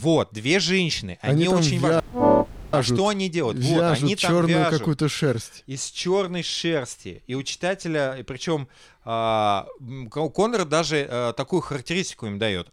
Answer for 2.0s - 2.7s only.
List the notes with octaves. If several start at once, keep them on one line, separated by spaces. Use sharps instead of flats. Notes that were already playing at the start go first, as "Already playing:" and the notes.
A2 F#3 B3 D4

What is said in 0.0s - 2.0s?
Вот, две женщины. Они, Они очень важны.